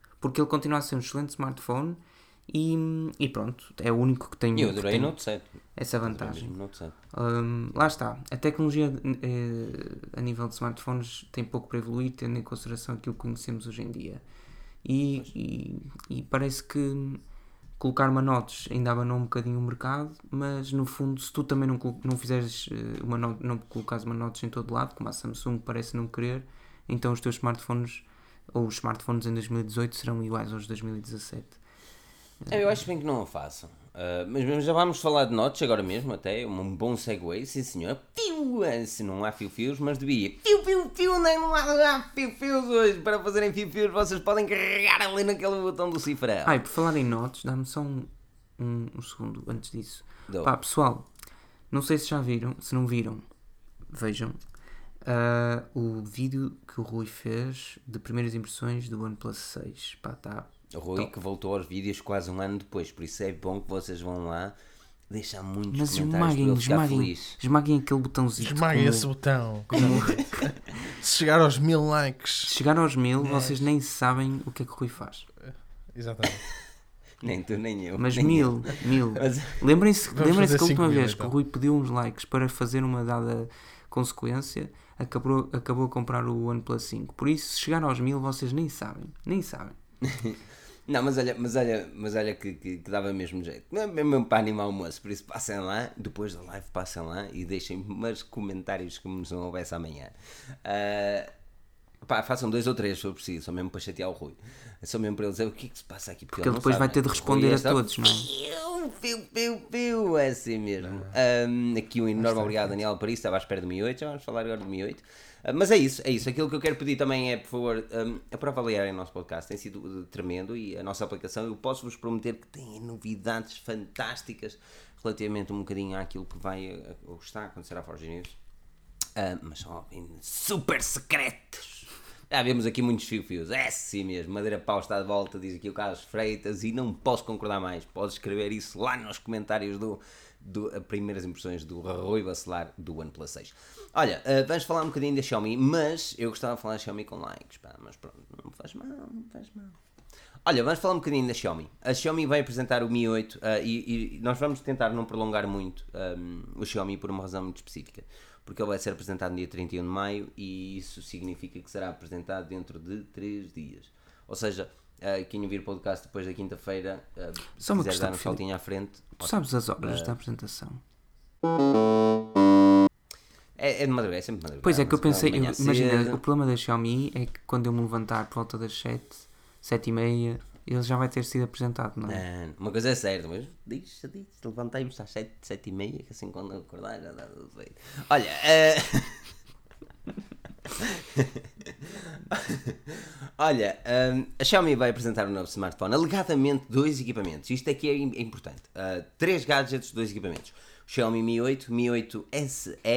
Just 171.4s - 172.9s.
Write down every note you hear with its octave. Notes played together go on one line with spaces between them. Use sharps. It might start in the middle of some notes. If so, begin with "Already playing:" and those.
E3
C#3
A2
G2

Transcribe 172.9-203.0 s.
É, é de madrugada, é sempre de madrugada. Pois é, que eu pensei, eu, imagina, o problema da Xiaomi é que quando eu me levantar por volta das 7, 7 e meia, ele já vai ter sido apresentado, não é? Não, uma coisa é certa, mas diz, diz, levantei-me às 7, 7 e meia, que assim quando acordar já dá tudo feito. Olha, uh... Olha, um, a Xiaomi vai apresentar um novo smartphone, alegadamente dois equipamentos. Isto aqui é, é importante. Uh, três gadgets, dois equipamentos. O Xiaomi Mi 8, Mi 8 SE